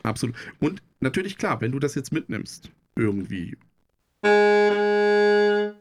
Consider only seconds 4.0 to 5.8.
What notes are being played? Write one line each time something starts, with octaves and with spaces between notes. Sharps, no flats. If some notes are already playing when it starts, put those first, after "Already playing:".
G#3
G#3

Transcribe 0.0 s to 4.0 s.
Absolut. Und natürlich klar, wenn du das jetzt mitnimmst, irgendwie